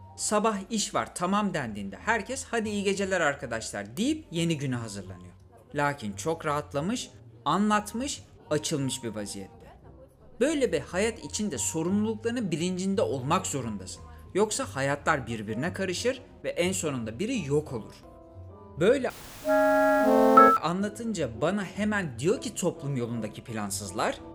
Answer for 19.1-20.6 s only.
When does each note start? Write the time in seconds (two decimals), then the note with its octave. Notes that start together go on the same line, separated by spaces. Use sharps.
19.45 C#4 D#5
20.01 A3 C4
20.37 A#4 C#5 E6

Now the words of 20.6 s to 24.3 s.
anlatınca bana hemen diyor ki toplum yolundaki plansızlar,